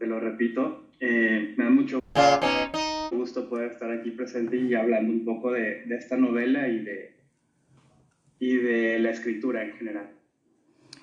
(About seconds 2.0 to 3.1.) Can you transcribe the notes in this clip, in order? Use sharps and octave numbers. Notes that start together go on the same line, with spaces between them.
A#2 C#3 F4
B2 C#4 D#4
D#4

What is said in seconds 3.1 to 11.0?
gusto poder estar aquí presente y hablando un poco de, de esta novela y de, y de la escritura en general.